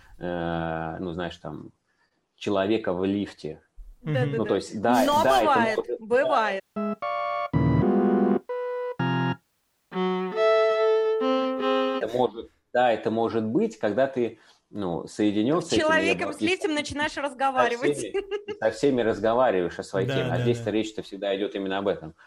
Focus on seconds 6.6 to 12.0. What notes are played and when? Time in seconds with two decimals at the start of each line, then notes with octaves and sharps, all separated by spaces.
6.76 G#3 E5
7.02 D5 F5 C#6
7.53 D#2 A#2 C#3 E3 B5
7.82 G3 G#3 B3 F4 F#4
8.49 B4
8.99 C3 F3 G#5 A#5 F6
9.93 F#3
10.34 A4 E5
10.77 A4
11.21 C4
11.59 C4 G#4